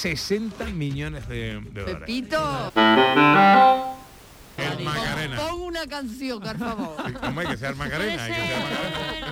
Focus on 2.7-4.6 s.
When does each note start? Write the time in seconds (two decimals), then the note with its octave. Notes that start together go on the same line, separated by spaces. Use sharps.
2.76 A2
2.96 C3
3.16 D3
3.35 G3
3.55 C4